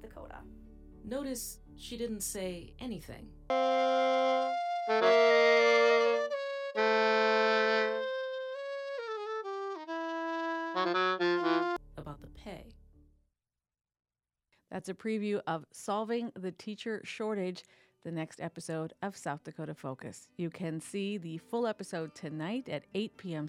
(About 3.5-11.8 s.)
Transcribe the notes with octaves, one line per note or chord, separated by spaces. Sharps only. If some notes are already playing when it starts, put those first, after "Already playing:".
Already playing: C4 F5
A3
F#3 A#3 E5
D#5
D5
D#5
D5
C#5
D5
D5
C#5
C#5
A3 C5
C#5
A#4
A4
G#4
A4
G4
D#4
E4
F#3
F3
F#3
F3 F4
E3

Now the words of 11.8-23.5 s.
about the pay. That's a preview of Solving the Teacher Shortage the next episode of South Dakota Focus. You can see the full episode tonight at 8 p.m.